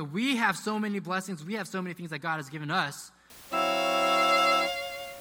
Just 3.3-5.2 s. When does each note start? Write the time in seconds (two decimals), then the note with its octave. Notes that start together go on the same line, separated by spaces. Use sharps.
3.52 F#3 C4 E4 C#5 F5 E6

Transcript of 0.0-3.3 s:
We have so many blessings, we have so many things that God has given us.